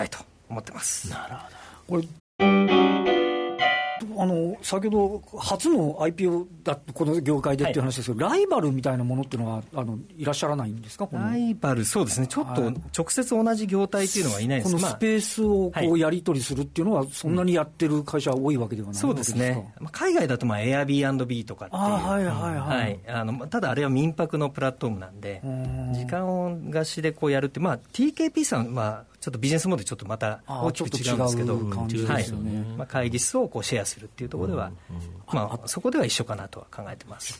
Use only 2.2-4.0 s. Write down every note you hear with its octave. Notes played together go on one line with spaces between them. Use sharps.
G2 G3 G5
F#3 G3 C#4 D#4 F#4
B3 D4 F4
D5 D#5 F5 F#5 B5 C6